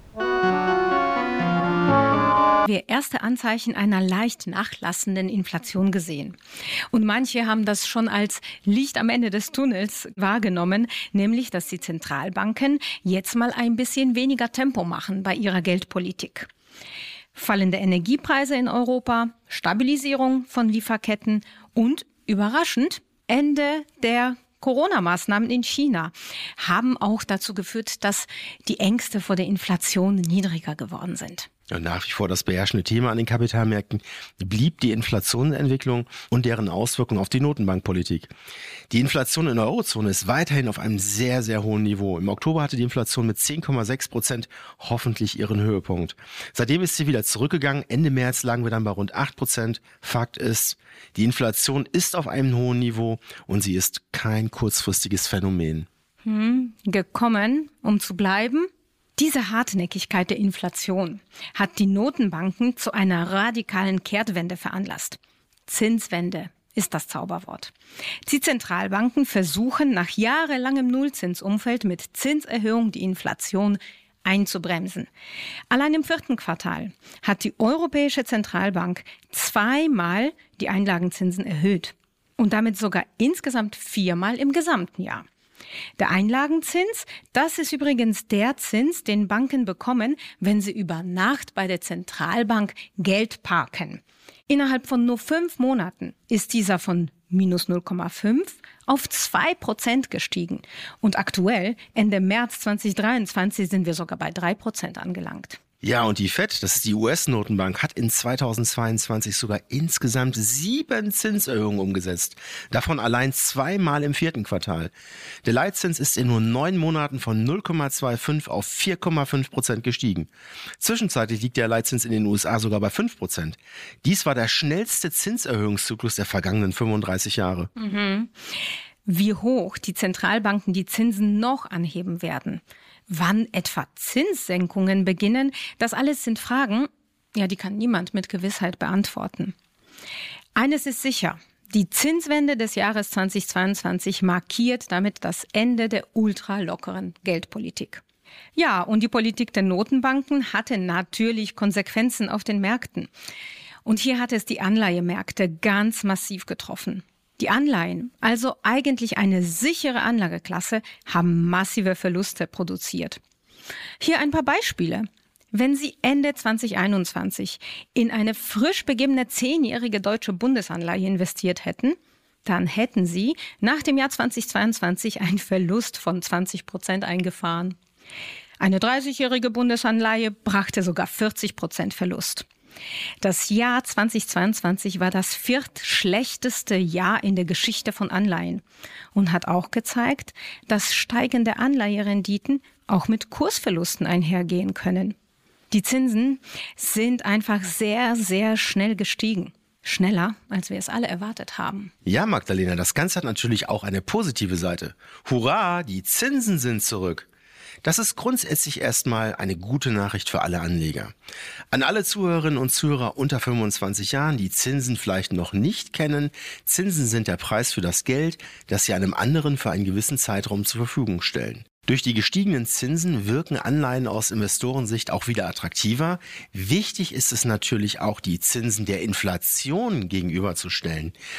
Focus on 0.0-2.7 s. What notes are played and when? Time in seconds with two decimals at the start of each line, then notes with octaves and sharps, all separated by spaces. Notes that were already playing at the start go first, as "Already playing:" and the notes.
0.16 A3
0.20 B3 F#4
0.43 F#3
0.51 D4
0.67 F4 F#4
0.91 C#4
1.16 B3
1.40 F3
1.55 C#4
1.64 F3 D4
1.88 A2 C#4
2.11 G#3 D4
2.36 D4